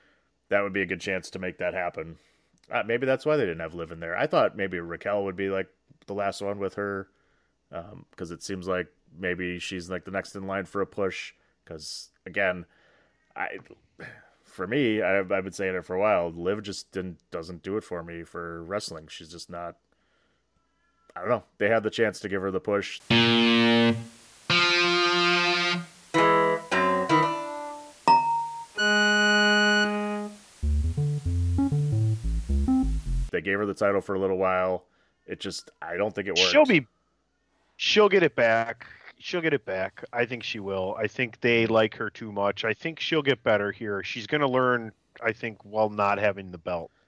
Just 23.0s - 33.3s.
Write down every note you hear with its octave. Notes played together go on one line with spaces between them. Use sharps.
A#2
F3
E3 G#3
F#2 F#3 C4
D#3 E3 E4
D4
A#5
G#3 F#6
D2
E2
D3
F2
C#4
D3
A2
A1
C#2
C4
G#1
F1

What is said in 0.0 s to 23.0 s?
that would be a good chance to make that happen. Uh, maybe that's why they didn't have Liv in there. I thought maybe Raquel would be like the last one with her, because it seems like maybe she's like the next in line for a push. Because again, I for me, I, I've been saying it for a while. Liv just didn't doesn't do it for me for wrestling. She's just not. I don't know. They had the chance to give her the push.